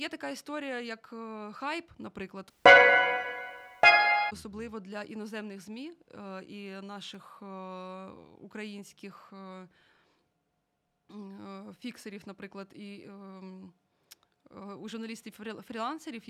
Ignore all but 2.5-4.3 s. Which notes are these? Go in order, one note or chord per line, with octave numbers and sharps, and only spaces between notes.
B4 C#5 F5 F#5 B5
F5 G#5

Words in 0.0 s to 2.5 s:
є така історія, як хайп, наприклад,